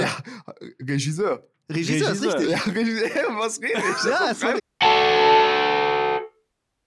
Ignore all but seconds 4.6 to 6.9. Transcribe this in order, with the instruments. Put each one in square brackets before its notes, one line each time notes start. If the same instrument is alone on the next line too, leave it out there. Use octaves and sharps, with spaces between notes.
[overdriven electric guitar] F#4 A4